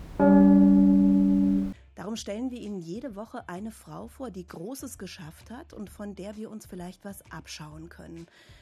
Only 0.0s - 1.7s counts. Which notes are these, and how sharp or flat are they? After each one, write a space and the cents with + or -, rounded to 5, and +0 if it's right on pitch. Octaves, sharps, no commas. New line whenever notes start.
G3 +0 C#4 +45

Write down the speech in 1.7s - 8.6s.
Darum stellen wir Ihnen jede Woche eine Frau vor, die Großes geschafft hat und von der wir uns vielleicht was abschauen können.